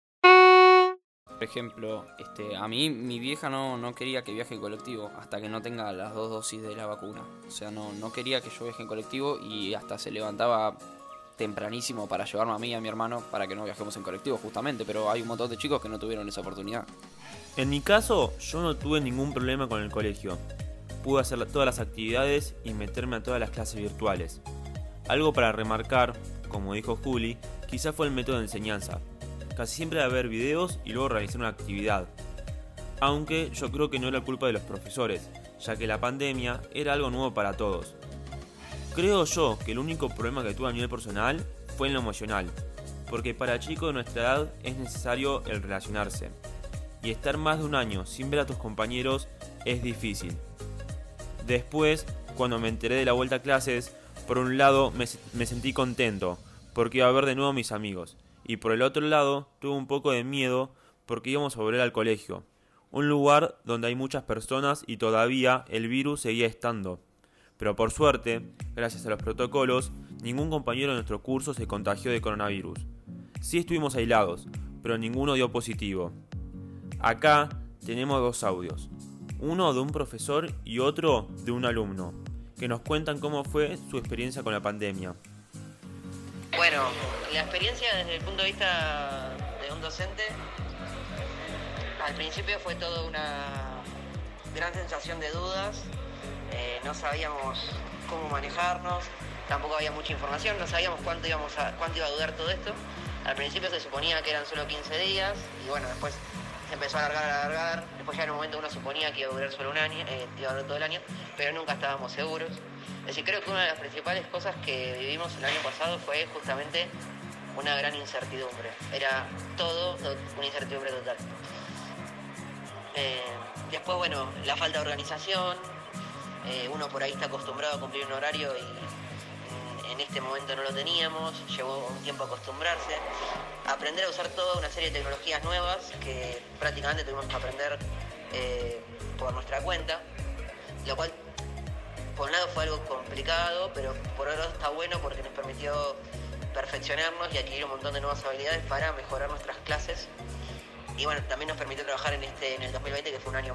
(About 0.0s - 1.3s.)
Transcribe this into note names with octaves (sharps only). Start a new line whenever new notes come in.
F#4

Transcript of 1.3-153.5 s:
Por ejemplo, este, a mí mi vieja no, no quería que viaje en colectivo hasta que no tenga las dos dosis de la vacuna. O sea, no, no quería que yo viaje en colectivo y hasta se levantaba tempranísimo para llevarme a mí y a mi hermano para que no viajemos en colectivo justamente, pero hay un montón de chicos que no tuvieron esa oportunidad. En mi caso, yo no tuve ningún problema con el colegio. Pude hacer todas las actividades y meterme a todas las clases virtuales. Algo para remarcar, como dijo Juli, quizá fue el método de enseñanza. Casi siempre a ver videos y luego realizar una actividad. Aunque yo creo que no era culpa de los profesores, ya que la pandemia era algo nuevo para todos. Creo yo que el único problema que tuve a nivel personal fue en lo emocional, porque para chicos de nuestra edad es necesario el relacionarse, y estar más de un año sin ver a tus compañeros es difícil. Después, cuando me enteré de la vuelta a clases, por un lado me, sentí contento, porque iba a ver de nuevo a mis amigos, y por el otro lado tuve un poco de miedo porque íbamos a volver al colegio, un lugar donde hay muchas personas y todavía el virus seguía estando. Pero por suerte, gracias a los protocolos, ningún compañero de nuestro curso se contagió de coronavirus. Sí estuvimos aislados, pero ninguno dio positivo. Acá tenemos dos audios, uno de un profesor y otro de un alumno, que nos cuentan cómo fue su experiencia con la pandemia. Bueno, la experiencia desde el punto de vista de un docente, al principio fue toda una gran sensación de dudas, eh, no sabíamos cómo manejarnos, tampoco había mucha información, no sabíamos cuánto, íbamos a, cuánto iba a durar todo esto. Al principio se suponía que eran solo 15 días y bueno, después empezó a alargar, a alargar. Después ya en un momento uno suponía que iba a durar solo un año, eh, todo el año, pero nunca estábamos seguros. Es decir, creo que una de las principales cosas que vivimos el año pasado fue justamente una gran incertidumbre. Era todo una incertidumbre total. Eh, después, bueno, la falta de organización. Eh, uno por ahí está acostumbrado a cumplir un horario y en este momento no lo teníamos, llevó un tiempo acostumbrarse, aprender a usar toda una serie de tecnologías nuevas que prácticamente tuvimos que aprender eh, por nuestra cuenta, lo cual por un lado fue algo complicado, pero por otro está bueno porque nos permitió perfeccionarnos y adquirir un montón de nuevas habilidades para mejorar nuestras clases. Y bueno, también nos permitió trabajar en este en el 2020 que fue un año